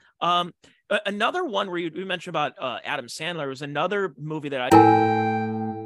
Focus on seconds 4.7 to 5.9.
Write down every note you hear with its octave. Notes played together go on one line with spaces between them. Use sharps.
A2 E4 A#4 G5 G#5